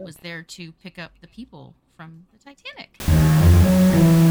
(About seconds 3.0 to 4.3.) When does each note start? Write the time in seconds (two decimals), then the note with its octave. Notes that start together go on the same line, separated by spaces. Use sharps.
3.08 D#2
3.40 F2
3.62 F#3
3.93 E3